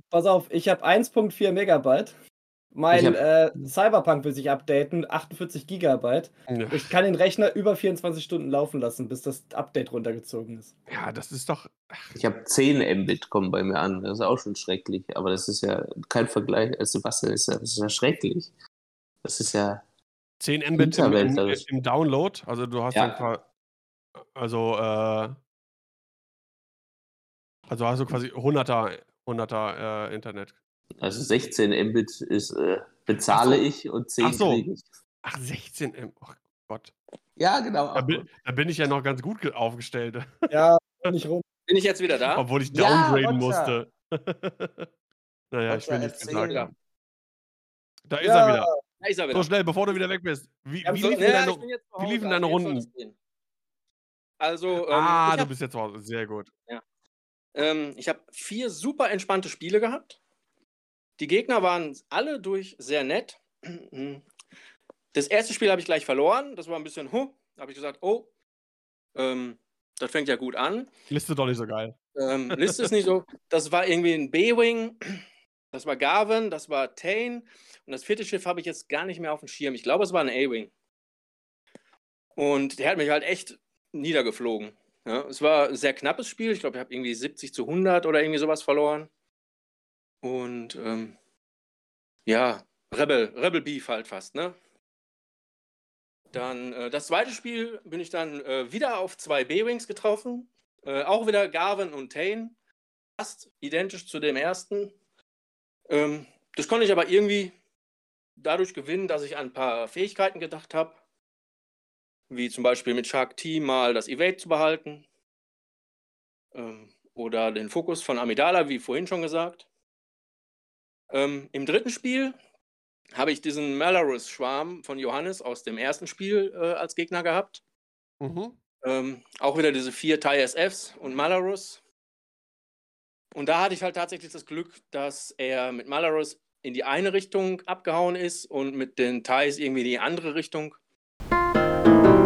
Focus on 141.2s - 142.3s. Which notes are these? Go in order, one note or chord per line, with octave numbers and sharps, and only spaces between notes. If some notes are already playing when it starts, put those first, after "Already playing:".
F4
D#3 C4 F4 F5
A2 E3 A#3 D#4
B2 G3 C4